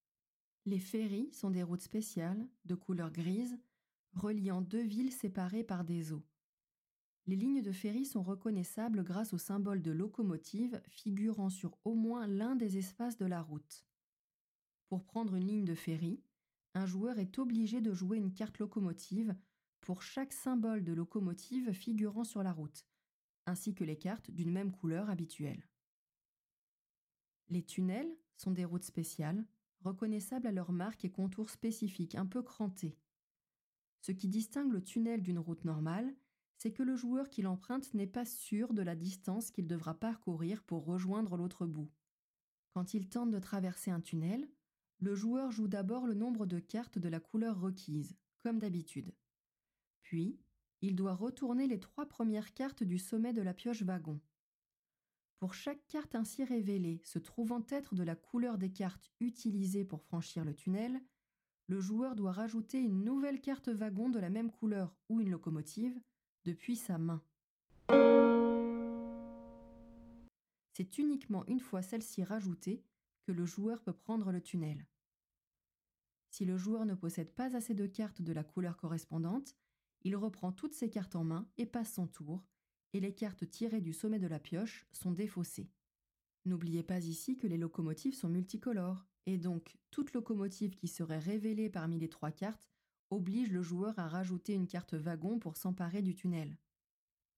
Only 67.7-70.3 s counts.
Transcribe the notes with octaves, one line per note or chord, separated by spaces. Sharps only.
A#3 C#4